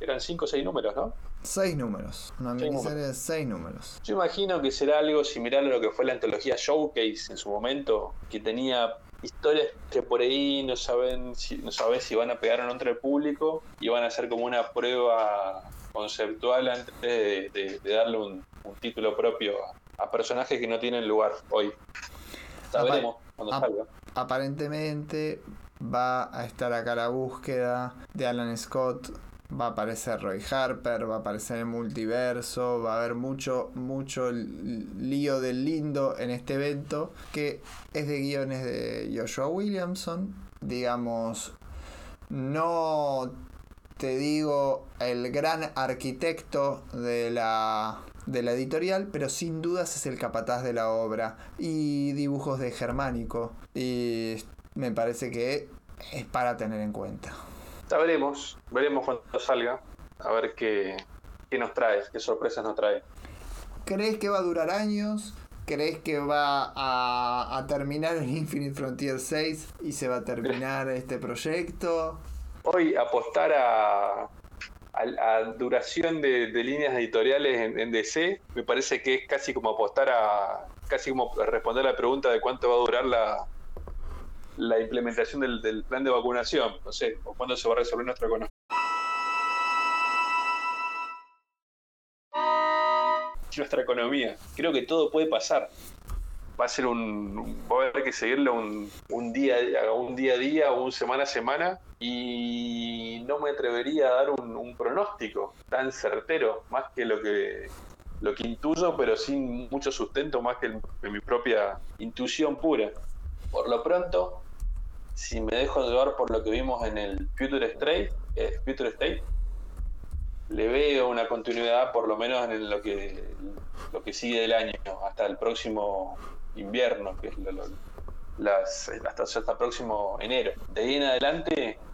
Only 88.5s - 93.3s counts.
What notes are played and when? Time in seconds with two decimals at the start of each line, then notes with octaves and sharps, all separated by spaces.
88.71 B5 E6
92.35 D#5 A#5 B5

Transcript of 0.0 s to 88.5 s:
Eran cinco o seis números, ¿no? Seis números, una miniserie de seis números. Yo imagino que será algo similar a lo que fue la antología Showcase en su momento, que tenía historias que por ahí no saben si, no sabes si van a pegar o no entre el público y van a ser como una prueba conceptual antes de, de- de darle un, un título propio a, a personajes que no tienen lugar hoy. Sabremos cuando ap- salga. Aparentemente va a estar acá la búsqueda de Alan Scott. Va a aparecer Roy Harper, va a aparecer el multiverso, va a haber mucho, mucho lío del lindo en este evento, que es de guiones de Joshua Williamson. Digamos, no te digo el gran arquitecto de la, de la editorial, pero sin dudas es el capataz de la obra. Y dibujos de Germánico. Y me parece que es para tener en cuenta. Sabremos, veremos cuando salga, a ver qué, qué nos trae, qué sorpresas nos trae. ¿Crees que va a durar años? ¿Crees que va a, a terminar en Infinite Frontier 6 y se va a terminar este proyecto? hoy apostar a, a- a duración de, de líneas editoriales en, en DC me parece que es casi como apostar a casi como responder la pregunta de cuánto va a durar la la implementación del, plan de vacunación, no sé, o cuándo se va a resolver nuestra,